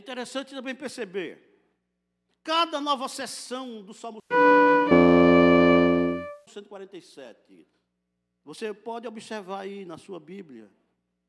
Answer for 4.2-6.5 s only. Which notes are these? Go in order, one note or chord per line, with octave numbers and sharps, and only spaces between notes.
D4 B4
F2 D5